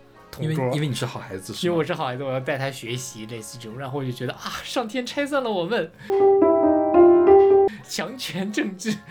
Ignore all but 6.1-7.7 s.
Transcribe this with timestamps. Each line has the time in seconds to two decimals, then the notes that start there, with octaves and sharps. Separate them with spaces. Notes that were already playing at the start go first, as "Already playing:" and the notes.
Already playing: G4
6.20 G4
6.42 E4
6.63 D#4
6.94 F4
7.27 G4
7.50 G4